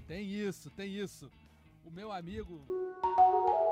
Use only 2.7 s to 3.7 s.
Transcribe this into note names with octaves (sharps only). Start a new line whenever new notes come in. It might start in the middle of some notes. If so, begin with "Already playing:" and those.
Already playing: F#4
A#5
F#5
G#4
A#4 G#5
E5